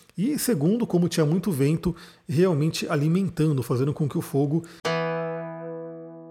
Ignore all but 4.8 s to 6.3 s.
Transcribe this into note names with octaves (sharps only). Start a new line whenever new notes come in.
E3 B3 E4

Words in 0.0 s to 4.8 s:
e segundo, como tinha muito vento, realmente alimentando, fazendo com que o fogo